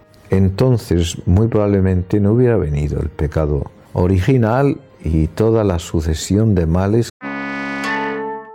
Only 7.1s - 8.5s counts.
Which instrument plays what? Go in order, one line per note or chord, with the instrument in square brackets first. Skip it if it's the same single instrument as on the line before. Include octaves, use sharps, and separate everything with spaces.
[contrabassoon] C#2 [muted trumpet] B3
[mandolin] A3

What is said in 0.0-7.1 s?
entonces muy probablemente no hubiera venido el pecado original y toda la sucesión de males